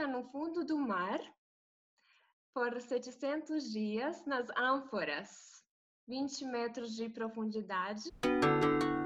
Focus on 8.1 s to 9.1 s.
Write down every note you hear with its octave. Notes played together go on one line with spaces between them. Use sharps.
B3 D4 F#4
D3 E4 A4
D3 E4 A4
F#4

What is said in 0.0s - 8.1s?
no fundo do mar por 700 dias nas ânforas, 20 metros de profundidade.